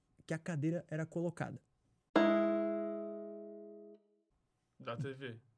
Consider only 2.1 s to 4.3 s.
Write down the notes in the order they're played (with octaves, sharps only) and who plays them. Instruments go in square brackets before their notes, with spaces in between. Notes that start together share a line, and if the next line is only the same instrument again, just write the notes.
[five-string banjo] G#3 E4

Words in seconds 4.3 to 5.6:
Da TV.